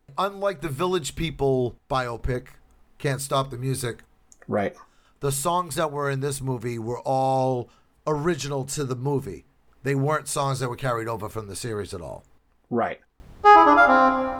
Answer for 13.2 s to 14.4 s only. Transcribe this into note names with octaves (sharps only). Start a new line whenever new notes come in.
G#4
E4
D4
F5
C4